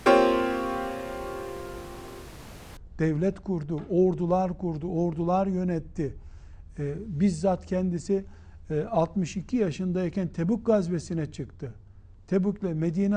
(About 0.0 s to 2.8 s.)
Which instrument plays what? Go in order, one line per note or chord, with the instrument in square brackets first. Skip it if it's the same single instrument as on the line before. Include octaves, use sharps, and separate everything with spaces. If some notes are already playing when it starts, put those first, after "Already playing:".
[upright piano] A#3 C4 F4 G4 C#5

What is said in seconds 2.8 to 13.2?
devlet kurdu, ordular kurdu, ordular yönetti. E, bizzat kendisi e, 62 yaşındayken Tebuk gazvesine çıktı. Tebuk ile Medine